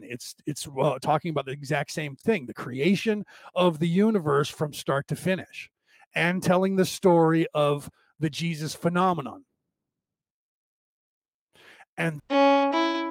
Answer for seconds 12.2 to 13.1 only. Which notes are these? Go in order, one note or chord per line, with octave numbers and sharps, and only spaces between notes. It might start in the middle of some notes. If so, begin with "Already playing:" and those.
C#4
E4